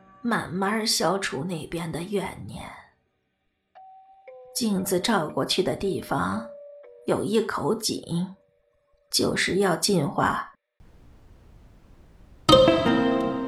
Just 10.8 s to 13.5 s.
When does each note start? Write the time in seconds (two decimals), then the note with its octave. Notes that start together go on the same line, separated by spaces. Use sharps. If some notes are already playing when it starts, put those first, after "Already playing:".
12.49 D#4 C5
12.68 E4
12.86 A#3 C4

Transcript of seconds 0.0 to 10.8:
慢慢消除那边的怨念。镜子照过去的地方，有一口井，就是要净化